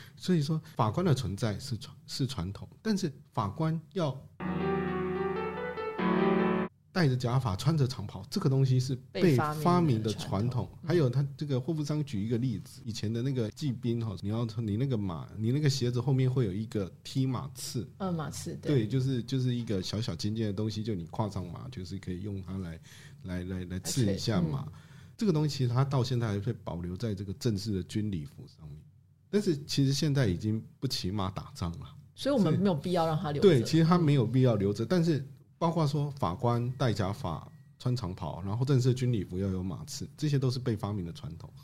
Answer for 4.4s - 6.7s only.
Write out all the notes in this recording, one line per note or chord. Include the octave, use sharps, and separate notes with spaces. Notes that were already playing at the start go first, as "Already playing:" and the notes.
Already playing: E2 D#3 F#3
G4
F#4
G4
A4
B4
A4
A1 A2 F#3 F#4
G4
A4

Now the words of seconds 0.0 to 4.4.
所以说法官的存在是传是传统，但是法官要。